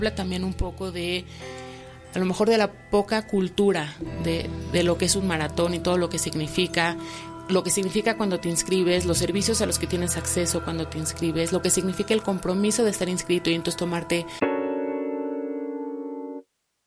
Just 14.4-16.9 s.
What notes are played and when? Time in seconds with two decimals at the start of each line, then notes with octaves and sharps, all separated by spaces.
14.42 C#4 D4 F#4 A4 A#4 C#5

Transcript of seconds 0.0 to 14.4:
habla también un poco de, a lo mejor de la poca cultura de, de lo que es un maratón y todo lo que significa lo que significa cuando te inscribes, los servicios a los que tienes acceso cuando te inscribes, lo que significa el compromiso de estar inscrito y entonces tomarte